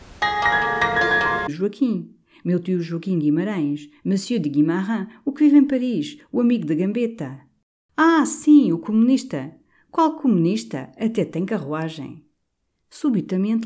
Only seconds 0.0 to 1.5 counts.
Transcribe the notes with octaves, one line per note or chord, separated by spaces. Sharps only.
G#4 A#6
A#3 A#6
G#6
A#3
A#3 A#6
F4 G#6
G#6
A#3 C6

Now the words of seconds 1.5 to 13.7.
Joaquim. Meu tio Joaquim Guimarães, Monsieur de Guimarães, o que vive em Paris, o amigo de Gambetta. Ah, sim, o comunista. Qual comunista? Até tem carruagem. Subitamente